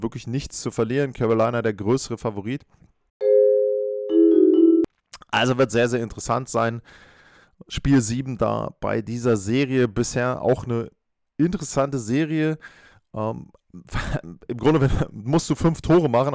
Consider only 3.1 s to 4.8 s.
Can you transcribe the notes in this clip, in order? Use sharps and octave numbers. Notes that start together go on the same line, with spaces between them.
G#4 C5
E4 G#4
D#4 F#4
E4